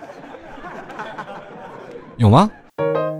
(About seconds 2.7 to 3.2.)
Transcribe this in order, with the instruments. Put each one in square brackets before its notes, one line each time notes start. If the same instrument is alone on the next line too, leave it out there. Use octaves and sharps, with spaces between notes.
[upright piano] D#3 A#4 C#5
C5 D#5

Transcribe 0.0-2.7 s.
有吗？